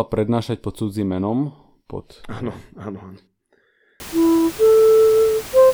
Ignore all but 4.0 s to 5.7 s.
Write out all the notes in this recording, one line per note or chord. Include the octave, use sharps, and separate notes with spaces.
E4
A4
C5